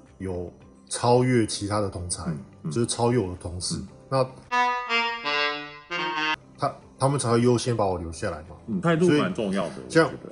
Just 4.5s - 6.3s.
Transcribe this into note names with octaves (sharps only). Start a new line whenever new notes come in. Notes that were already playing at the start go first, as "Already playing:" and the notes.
B3
A#3
D3
F3
D#3
D#3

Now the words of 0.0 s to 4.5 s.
有超越其他的同侪，嗯嗯、就是超越我的同事，嗯、那